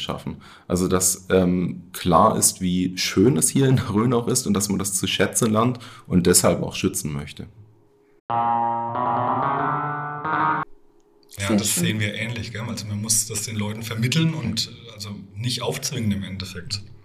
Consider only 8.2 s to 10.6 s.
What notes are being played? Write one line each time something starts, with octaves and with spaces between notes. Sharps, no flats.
A#2
B2
A#2
B2
C3
C#3
D3
D#3
D3
D#3